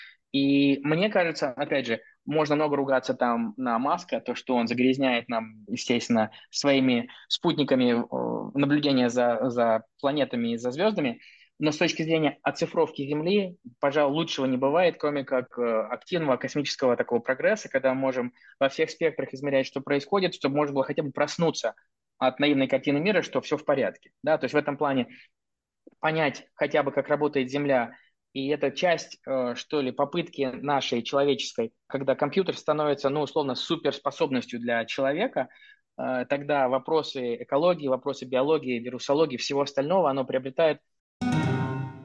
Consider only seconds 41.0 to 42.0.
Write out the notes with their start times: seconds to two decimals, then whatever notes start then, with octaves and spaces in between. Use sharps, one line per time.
41.21 B3
41.32 D#3
41.43 C3